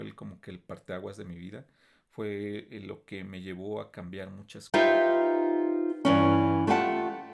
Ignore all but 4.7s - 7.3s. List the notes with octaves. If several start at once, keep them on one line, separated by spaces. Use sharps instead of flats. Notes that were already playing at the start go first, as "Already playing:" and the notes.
D#4 F4 G4 B4 C5 E5
G2 E3 C#4
A3 F4 G4 G#4 F#5 A5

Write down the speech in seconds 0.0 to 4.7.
el, como que el parteaguas de mi vida. Fue eh, lo que me llevó a cambiar muchas